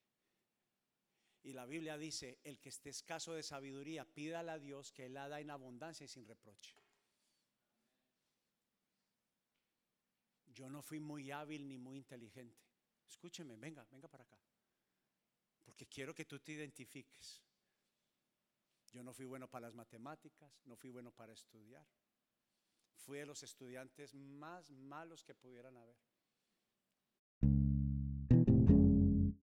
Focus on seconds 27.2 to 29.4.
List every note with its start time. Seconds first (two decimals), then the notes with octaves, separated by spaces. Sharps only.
27.43 C#2
28.31 B2 E3
28.47 E1 A2 C3
28.67 F#1 F2 G#3 C#4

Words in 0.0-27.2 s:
Y la Biblia dice, el que esté escaso de sabiduría, pídale a Dios que Él la da en abundancia y sin reproche. Yo no fui muy hábil ni muy inteligente. Escúcheme, venga, venga para acá. Porque quiero que tú te identifiques. Yo no fui bueno para las matemáticas, no fui bueno para estudiar. Fui de los estudiantes más malos que pudieran haber.